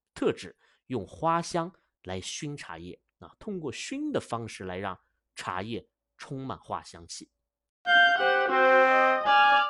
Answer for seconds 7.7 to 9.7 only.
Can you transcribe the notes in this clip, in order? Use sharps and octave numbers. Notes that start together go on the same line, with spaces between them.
F5 G6
G4 C5 F#5
C4 F#4 C5
D#5
D5 G#5 F6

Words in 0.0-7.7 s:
特指用花香来熏茶叶啊，通过熏的方式来让茶叶充满花香气。